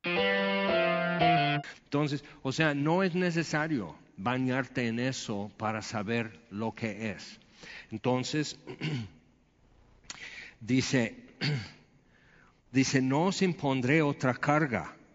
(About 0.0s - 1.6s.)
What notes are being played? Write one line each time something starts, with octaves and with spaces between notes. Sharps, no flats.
F3
G3 B4
F3 E5
E3 F5
D3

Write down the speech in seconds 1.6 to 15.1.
Entonces, o sea, no es necesario bañarte en eso para saber lo que es. Entonces, dice, dice, no os impondré otra carga.